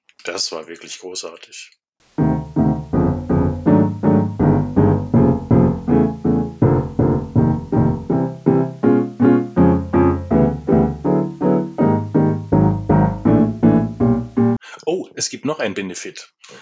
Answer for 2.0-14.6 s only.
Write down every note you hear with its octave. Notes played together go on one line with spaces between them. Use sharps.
D2 C3 D#3
D2 C3 D#3
G1 F2 C#3
G1 F2 C#3
G#2 D#3 F#3 A3 D4
G#2 D#3 F#3 A3 D4
G1 G2 D#3 G#3
G1 G2 D#3 G#3
F1 D#2 C#3 F3
F1 D#2 C#3 F3
E2 C#3 E3 A3
E2 C#3 E3 A3
F1 D#2 D3 F3 A#3
F1 D#2 D3 F3 A#3
F1 D#2 D#3 G3
F1 D#2 D#3 G3
C3 E3 G3
C3 E3 G3
B2 G#3 C#4 F4
B2 G#3 C#4 F4
F2 C#3 F3 G#3 C#4
F2 C#3 F3 G#3 C#4
D2 C#3 E3 G3 B3
D2 C#3 E3 G3 B3
D3 F#3 B3 E4 G#4
D3 F#3 B3 E4 G#4
G#2 D#3 G3 A#3 D#4
G#2 D#3 G3 A#3 D#4
G#1 G#2 D#3 F#3
G#1 G#2 D#3 F#3
A#1 A2 E3 A3 D4
A#1 A2 E3 A3 D4
B1 A#2 G3
A#2 G3